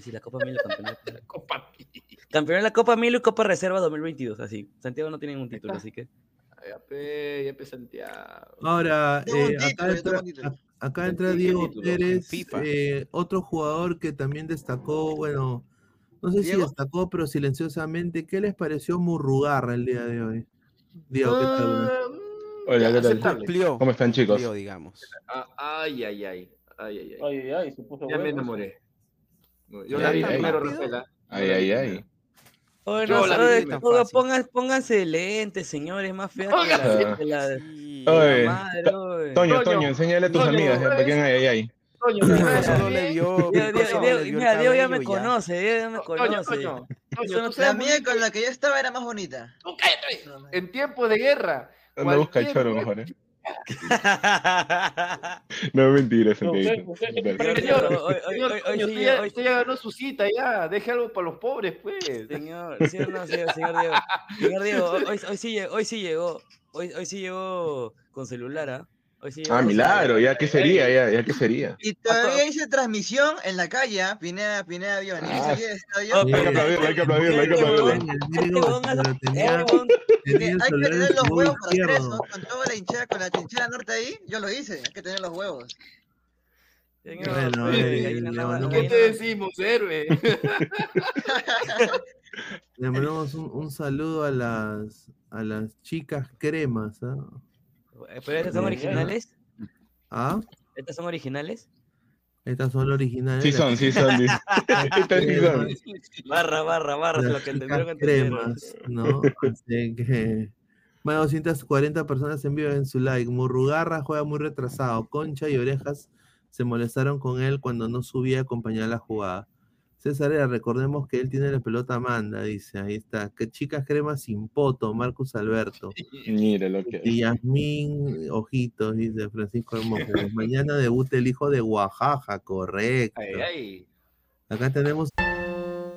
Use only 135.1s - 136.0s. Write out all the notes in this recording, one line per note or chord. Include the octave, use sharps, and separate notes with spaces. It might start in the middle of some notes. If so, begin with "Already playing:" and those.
F3 F#3 A5